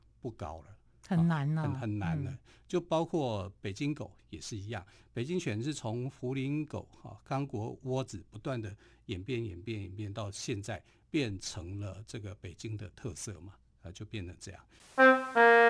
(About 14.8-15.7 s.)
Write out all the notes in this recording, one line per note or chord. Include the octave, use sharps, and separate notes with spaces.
C4
A#3